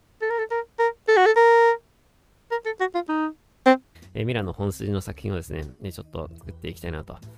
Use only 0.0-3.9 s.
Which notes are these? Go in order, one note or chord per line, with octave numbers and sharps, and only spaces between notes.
A4
A#4
A4
A#4
A#4
A4
F#4
A4
A#4
A#4
A4
F#4
F4
D#4
C4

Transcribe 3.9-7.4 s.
えー、ミラノ本筋の作品をですね、ねちょっと作っていきたいなと。